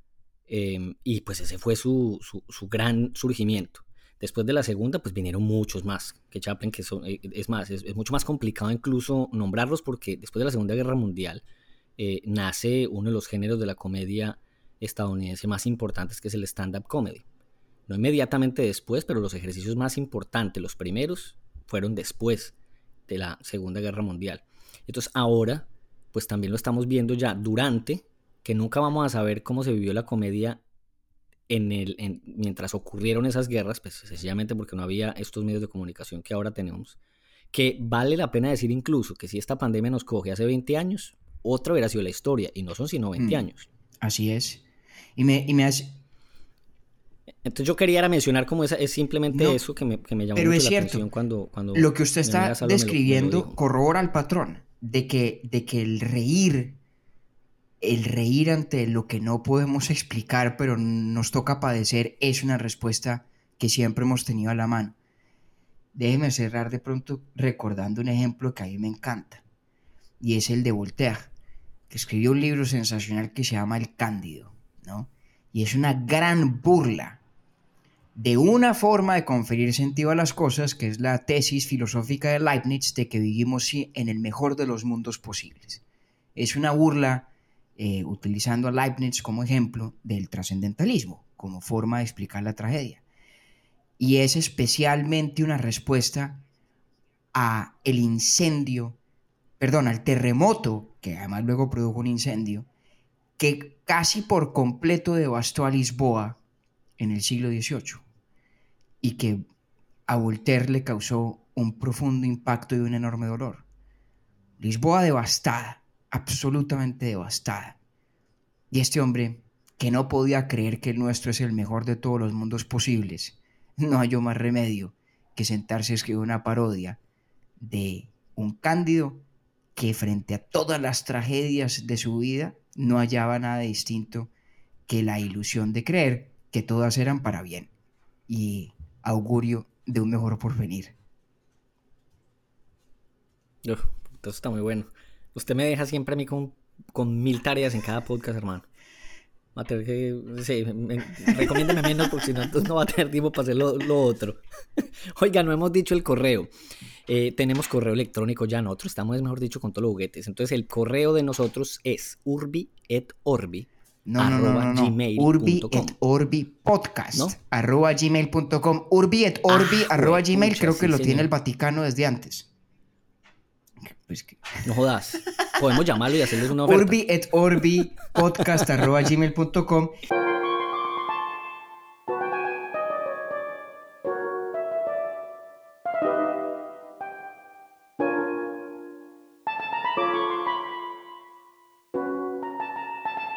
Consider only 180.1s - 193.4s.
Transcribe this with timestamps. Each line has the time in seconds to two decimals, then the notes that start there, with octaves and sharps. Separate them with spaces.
180.11 F4 A#4 C#5 G5
180.27 C6
180.43 C#6
180.60 C6
180.73 D6
180.85 C#6
180.97 C6
181.09 A5
182.08 F#4 B4 A5
182.21 G5
182.32 G#5
182.45 G#5
182.74 D#5
182.90 D5
183.06 C#5
183.31 D5
184.05 F#4 A#4 C#5
184.54 E5
184.71 E5
184.87 D5
185.86 F5
185.94 E5
186.02 D#4 G4 B4 D#5
187.01 G5
187.99 D4 F4 A#4 C#5 G#5
189.47 A5
189.60 A5
189.73 A#5
189.85 B5
189.97 F4 A4 C#5 D6
190.14 C#6
190.30 C6
190.47 B5
191.94 C#4 F#4 B4
192.43 A#5
192.60 A5
192.76 A#5
193.05 A5
193.17 A5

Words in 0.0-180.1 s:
Eh, y pues ese fue su, su, gran surgimiento. Después de la segunda, pues vinieron muchos más que Chaplin, que son, eh, es más, es, es mucho más complicado incluso nombrarlos porque después de la Segunda Guerra Mundial eh, nace uno de los géneros de la comedia estadounidense más importantes, que es el stand-up comedy. No inmediatamente después, pero los ejercicios más importantes, los primeros, fueron después de la Segunda Guerra Mundial. Entonces ahora, pues también lo estamos viendo ya durante, que nunca vamos a saber cómo se vivió la comedia en el, en- mientras ocurrieron esas guerras, pues sencillamente porque no había estos medios de comunicación que ahora tenemos, que vale la pena decir incluso que si esta pandemia nos coge hace 20 años, otra hubiera sido la historia, y no son sino 20 Mm. años. Así es. Y me, y me hace. Entonces yo quería mencionar como esa, es simplemente No, eso que me, que me llamó pero mucho es la cierto. atención cuando, cuando Lo que usted está Salva me lo- me lo describiendo corrobora el patrón de que, de que el reír, el reír ante lo que no podemos explicar, pero nos toca padecer, es una respuesta que siempre hemos tenido a la mano. Déjeme cerrar de pronto recordando un ejemplo que a mí me encanta, y es el de Voltaire, que escribió un libro sensacional que se llama El Cándido, ¿no? Y es una gran burla de una forma de conferir sentido a las cosas, que es la tesis filosófica de Leibniz de que vivimos en el mejor de los mundos posibles. Es una burla eh, utilizando a Leibniz como ejemplo del trascendentalismo, como forma de explicar la tragedia. Y es especialmente una respuesta a el incendio, perdón, al terremoto, que además luego produjo un incendio, que casi por completo devastó a Lisboa en el siglo XVIII y que a Voltaire le causó un profundo impacto y un enorme dolor. Lisboa devastada, absolutamente devastada. Y este hombre, que no podía creer que el nuestro es el mejor de todos los mundos posibles, no halló más remedio que sentarse a escribir una parodia de un cándido que frente a todas las tragedias de su vida no hallaba nada distinto que la ilusión de creer que todas eran para bien y augurio de un mejor porvenir. Uf, eso está muy bueno. Usted me deja siempre a mí con, con mil tareas en cada podcast, hermano. Va a tener que. Sí, me, recomiéndeme menos porque si no, entonces no va a tener tiempo para hacer lo, lo otro. Oiga, no hemos dicho el correo. Eh, tenemos correo electrónico ya nosotros, estamos, mejor dicho, con todos los juguetes. Entonces, el correo de nosotros es urbi et orbi. No, no, no, no, no. Urbi et Orbi podcast. ¿No? Arroba gmail.com. Urbi et Orbi Ah, arroba gmail. Creo sí, que lo tiene el Vaticano desde antes. Pues que- No jodas. Podemos llamarlo y hacerles una oferta. Urbi et Orbi podcast arroba gmail.com.